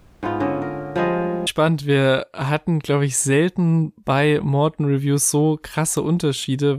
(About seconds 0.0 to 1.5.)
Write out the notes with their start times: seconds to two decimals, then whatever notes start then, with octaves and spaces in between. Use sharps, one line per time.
0.23 G#2 B3 D#4 F4
0.40 D3 C#4 D#5
0.62 A#4
0.96 F3 G3 G#3 D#5